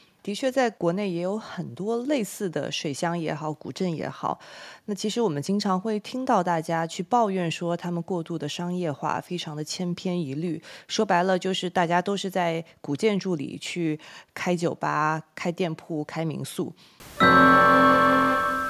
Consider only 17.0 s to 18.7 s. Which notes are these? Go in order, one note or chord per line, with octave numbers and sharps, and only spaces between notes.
F1 F#3 C4 D5 C#6 E6 G6 B6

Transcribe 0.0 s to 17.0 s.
的确，在国内也有很多类似的水乡也好，古镇也好。那其实我们经常会听到大家去抱怨说，他们过度的商业化，非常的千篇一律。说白了，就是大家都是在古建筑里去开酒吧、开店铺、开民宿。